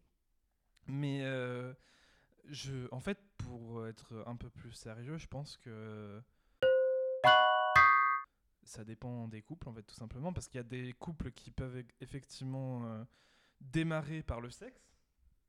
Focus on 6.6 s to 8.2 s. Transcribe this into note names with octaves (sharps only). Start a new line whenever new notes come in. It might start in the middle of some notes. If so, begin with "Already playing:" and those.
C5
D#5 F#5 B5 C#6 F#6 F#7
C#6 D#6 G6 A6 B6 C7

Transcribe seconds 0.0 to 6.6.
Mais euh, je, en fait, pour être un peu plus sérieux, je pense que